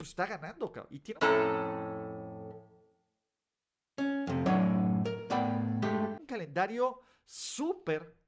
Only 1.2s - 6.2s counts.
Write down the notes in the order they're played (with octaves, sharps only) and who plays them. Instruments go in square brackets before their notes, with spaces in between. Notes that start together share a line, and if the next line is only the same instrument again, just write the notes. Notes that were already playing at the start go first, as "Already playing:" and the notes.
[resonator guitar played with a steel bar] F2 A2 C#4 A4 A#5
[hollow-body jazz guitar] C#4
F2 C3
F#2 A2 F#3 D#4 C#5 D5
A#4
A2 B3 D5 G5 B5
G2 G#3 A3 G4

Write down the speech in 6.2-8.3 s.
un calendario súper,